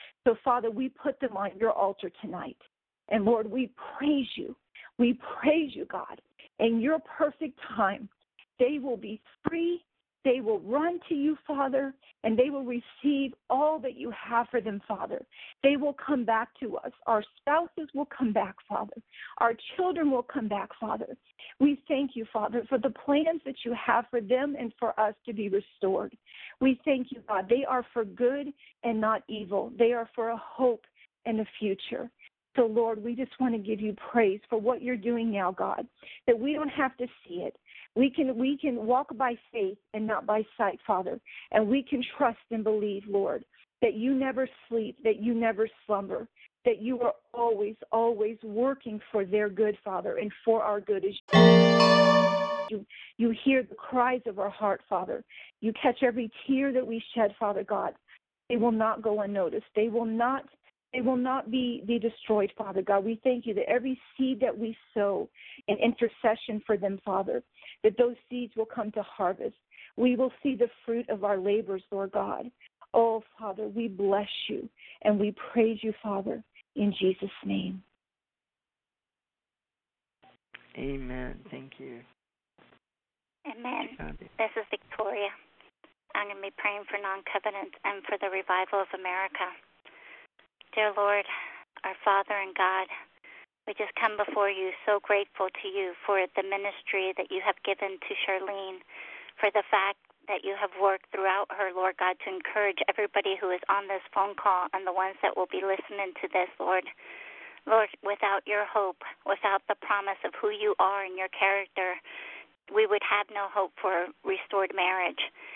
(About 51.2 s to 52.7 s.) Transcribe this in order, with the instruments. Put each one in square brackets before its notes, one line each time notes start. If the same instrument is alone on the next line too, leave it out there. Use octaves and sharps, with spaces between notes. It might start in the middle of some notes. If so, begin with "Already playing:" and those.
[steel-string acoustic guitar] F3 G#3 A#3 [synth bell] G#4 E5 G5 [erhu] D5
[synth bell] A#5 B5 C#6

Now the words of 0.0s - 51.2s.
So, Father, we put them on your altar tonight. And Lord, we praise you we praise you, God. In your perfect time, they will be free, they will run to you, Father, and they will receive all that you have for them, Father. They will come back to us. Our spouses will come back, Father. Our children will come back, Father. We thank you, Father, for the plans that you have for them and for us to be restored. We thank you, God. They are for good and not evil, they are for a hope and a future. So, Lord, we just want to give you praise for what you're doing now, God, that we don't have to see it. We can we can walk by faith and not by sight, Father, and we can trust and believe, Lord, that you never sleep, that you never slumber, that you are always, always working for their good, Father, and for our good as